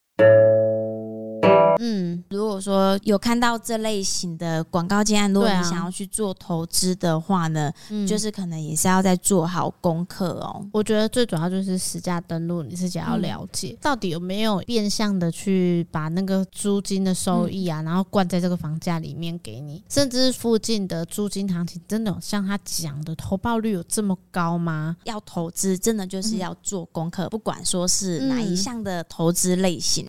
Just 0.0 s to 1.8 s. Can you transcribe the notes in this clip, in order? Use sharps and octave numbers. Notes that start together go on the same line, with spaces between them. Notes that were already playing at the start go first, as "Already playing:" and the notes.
A2
E3 G3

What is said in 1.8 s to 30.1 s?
嗯，如果说有看到这类型的广告建案，如果你想要去做投资的话呢，嗯、就是可能也是要再做好功课哦。我觉得最主要就是实价登录，你自己要了解、嗯、到底有没有变相的去把那个租金的收益啊，嗯、然后灌在这个房价里面给你，甚至附近的租金行情真的有像他讲的投报率有这么高吗？要投资真的就是要做功课、嗯，不管说是哪一项的投资类型、嗯。